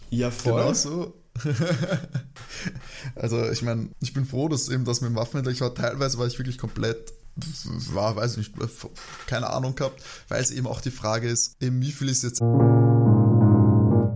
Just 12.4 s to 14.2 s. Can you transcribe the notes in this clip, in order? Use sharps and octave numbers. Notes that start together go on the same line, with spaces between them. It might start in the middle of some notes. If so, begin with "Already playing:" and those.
Already playing: A#2
C#3
A#2
G#2
A#2
G#2
F#2
A#2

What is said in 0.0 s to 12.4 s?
Ja, voll. Genau so. also ich meine, ich bin froh, dass eben das mit dem Waffenhändler, ich war teilweise war ich wirklich komplett war, weiß nicht, keine Ahnung gehabt, weil es eben auch die Frage ist, eben wie viel ist jetzt